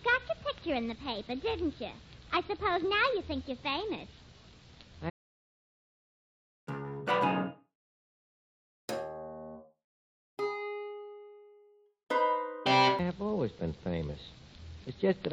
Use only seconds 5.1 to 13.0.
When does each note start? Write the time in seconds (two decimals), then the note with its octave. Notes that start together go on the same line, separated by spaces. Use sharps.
6.68 C#2
7.07 B1 B4 D5 F#5 G5 B5
7.21 B1 F#2 C#3 D#4 G#5
8.89 D#2
10.39 G#4
12.10 D#4 B4 C5
12.66 G3 C4 G4